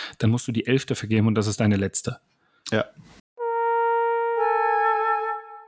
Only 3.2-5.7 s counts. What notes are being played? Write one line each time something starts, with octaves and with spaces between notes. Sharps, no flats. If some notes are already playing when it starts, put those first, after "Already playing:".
A#4
A4 G#5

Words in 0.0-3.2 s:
dann musst du die elfte vergeben und das ist deine letzte. Ja,